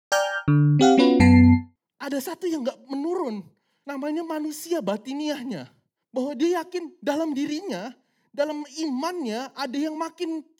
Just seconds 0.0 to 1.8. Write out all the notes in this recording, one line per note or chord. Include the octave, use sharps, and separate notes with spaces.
D5 G5 G#5 A#5 F6 G6
D3
C4 G4 F5 F#5
B3 C#4 F4 F#4 B4
F#2 B3 A5 C7